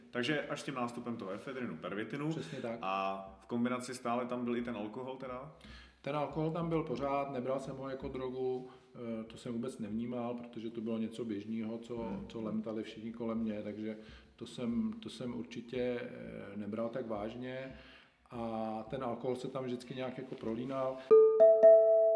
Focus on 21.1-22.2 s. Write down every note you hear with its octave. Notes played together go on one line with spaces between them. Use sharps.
A4
E5
E5